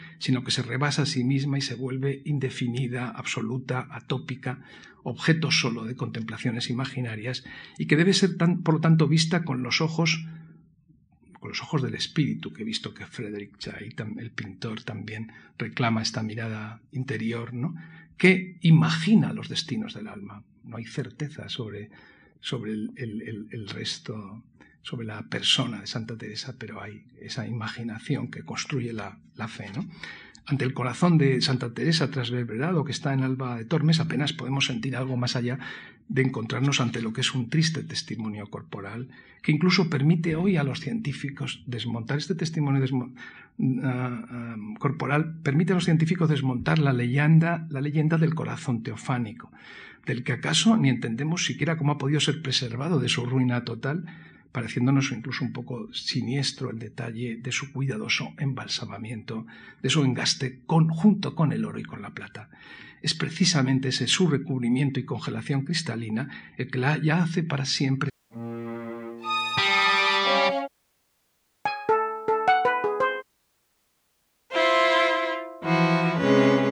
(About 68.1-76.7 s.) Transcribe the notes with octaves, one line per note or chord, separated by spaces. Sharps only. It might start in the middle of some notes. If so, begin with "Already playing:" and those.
A#2
A5 D#6
G3
C#4 F5
G#5
A4
A4
F#5
B4
G#4
C5
E4 F4 C5
E3 F3 E4 F#4
C3 G#3 C#4 B4